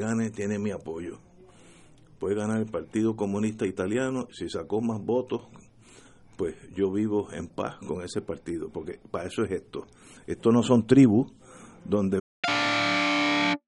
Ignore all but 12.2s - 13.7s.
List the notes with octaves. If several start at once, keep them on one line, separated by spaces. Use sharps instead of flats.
D4 F5